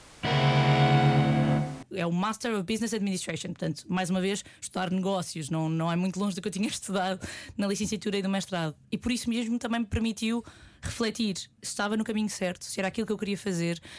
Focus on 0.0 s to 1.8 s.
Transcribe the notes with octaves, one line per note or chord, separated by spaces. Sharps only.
D2 C#3 C4 E4 A#4 F#5